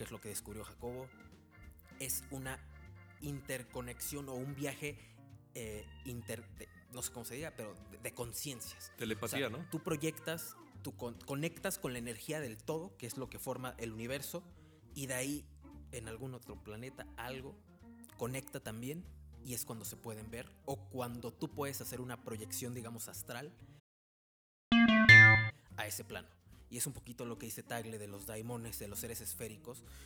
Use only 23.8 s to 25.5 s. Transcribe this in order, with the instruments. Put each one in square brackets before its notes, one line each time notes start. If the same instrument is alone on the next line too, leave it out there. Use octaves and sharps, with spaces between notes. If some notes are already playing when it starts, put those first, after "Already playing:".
[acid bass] A#3
A3
[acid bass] A2 [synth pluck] A6 C7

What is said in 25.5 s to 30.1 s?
a ese plano. Y es un poquito lo que dice Tagle de los daimones, de los seres esféricos,